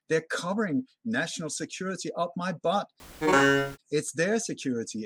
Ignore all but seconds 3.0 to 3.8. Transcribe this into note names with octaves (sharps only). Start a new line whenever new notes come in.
D#3
F#3
C#3